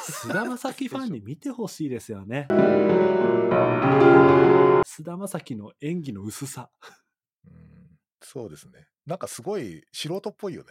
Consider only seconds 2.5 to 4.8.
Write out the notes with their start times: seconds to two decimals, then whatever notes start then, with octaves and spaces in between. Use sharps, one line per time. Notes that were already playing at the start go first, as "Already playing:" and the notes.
Already playing: G#2 D#3 E4 F#4 G4
2.59 G3
2.89 F#3
3.21 A#2
3.51 B1
3.82 C#3 G4
3.92 G#4
4.00 F4 G4
4.13 F#2
4.28 F#4 G#4
4.44 F#3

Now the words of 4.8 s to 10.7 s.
菅田将暉の演技の薄さ。うん、そうですね。なんかすごい素人っぽいよね。